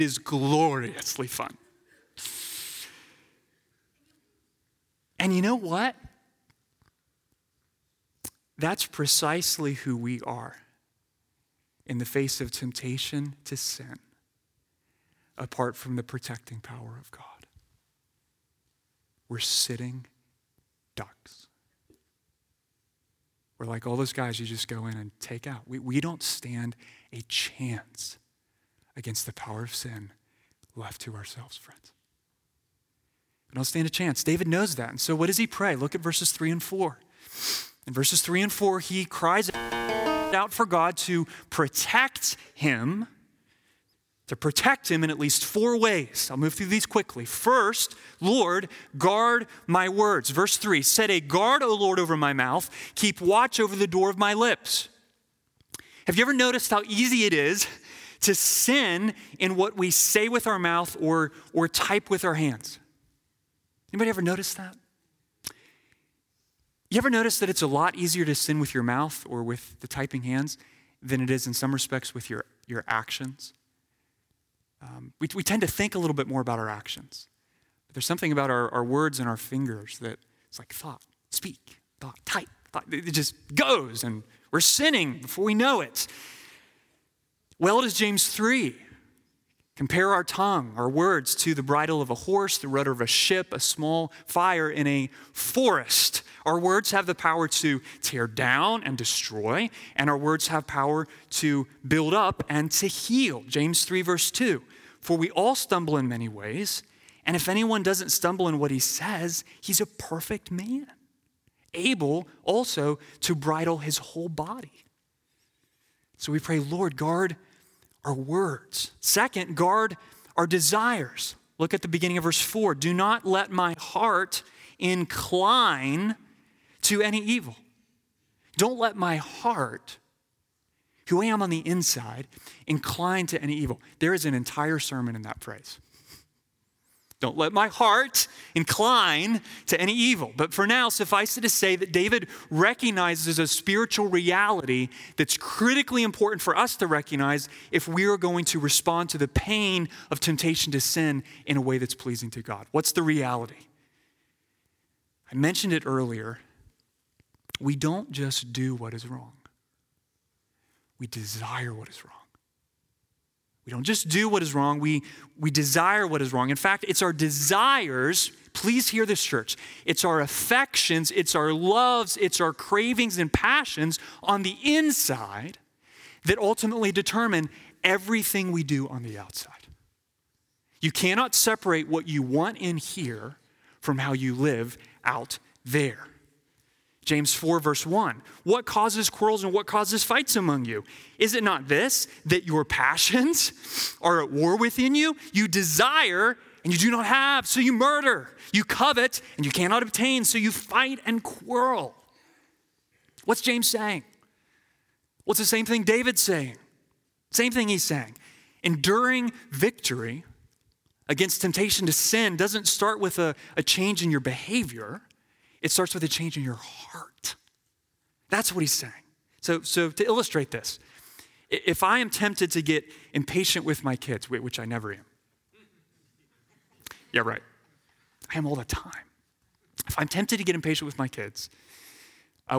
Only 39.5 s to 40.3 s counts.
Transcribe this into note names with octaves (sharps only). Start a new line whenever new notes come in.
A#2
A#2
A3
D#4